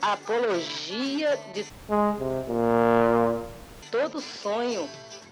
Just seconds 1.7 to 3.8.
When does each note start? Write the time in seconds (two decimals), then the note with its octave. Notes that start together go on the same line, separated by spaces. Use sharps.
1.90 G#3
2.20 C3
2.49 A#2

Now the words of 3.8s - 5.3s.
todo sonho,